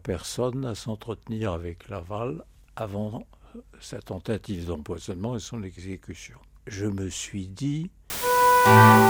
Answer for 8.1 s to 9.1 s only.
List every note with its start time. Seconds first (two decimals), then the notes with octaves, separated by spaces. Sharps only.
8.23 B4
8.66 A2 G4 A5